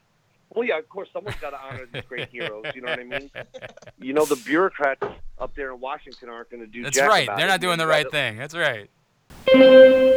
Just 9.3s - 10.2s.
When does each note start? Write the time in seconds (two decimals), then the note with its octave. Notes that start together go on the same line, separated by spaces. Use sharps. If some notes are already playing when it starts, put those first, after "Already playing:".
9.48 C5
9.54 C4
9.61 C5